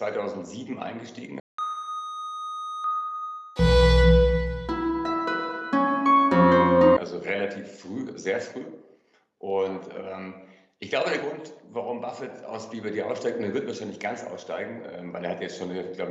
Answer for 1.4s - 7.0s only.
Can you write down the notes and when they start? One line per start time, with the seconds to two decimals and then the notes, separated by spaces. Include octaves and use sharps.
1.58 D#6
3.59 B1 E3 B4
4.69 E4
5.05 E5
5.27 B4
5.73 C#4
6.06 C#6
6.31 F2
6.52 C5
6.81 D#4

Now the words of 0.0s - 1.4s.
2007 eingestiegen,